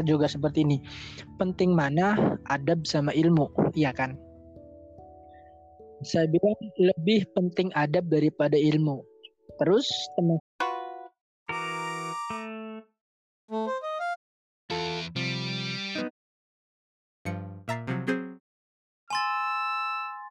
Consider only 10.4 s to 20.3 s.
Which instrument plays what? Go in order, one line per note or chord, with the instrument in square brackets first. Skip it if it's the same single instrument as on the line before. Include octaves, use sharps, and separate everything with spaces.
[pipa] F4 F#4 B4
[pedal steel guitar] E3 F#4 A#4 [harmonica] A#5 D6
[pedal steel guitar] A3
[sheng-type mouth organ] A3
C5
D#5
F5
[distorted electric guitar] E2 E4 [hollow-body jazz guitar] F4 A4
[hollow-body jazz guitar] C3 F3 [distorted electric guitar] G3
[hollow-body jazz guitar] B3 D#4
[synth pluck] G2 F3 C#7
A#2 E5 A#5 A6 C7
C3 F3 F#3
F#3 C4 G#4 C5
[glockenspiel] G#5 C6 A6 [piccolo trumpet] E6